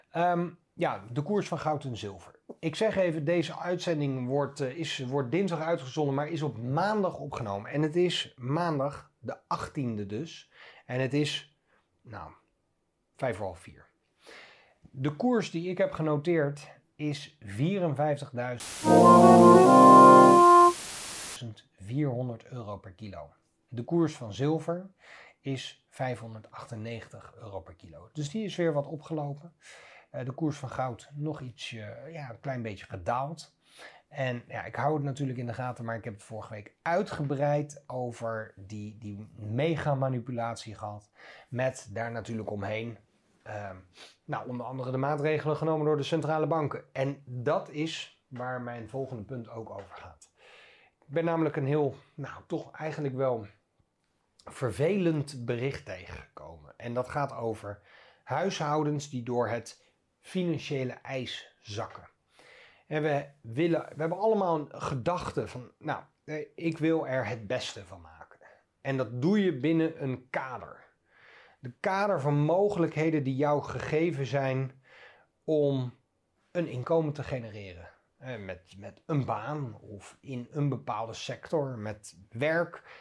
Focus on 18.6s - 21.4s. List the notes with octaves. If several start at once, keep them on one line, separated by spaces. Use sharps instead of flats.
A2 F3 A#3 D#4
F4
F#4
F4
F#4
C3 D#3 G3 C4 F4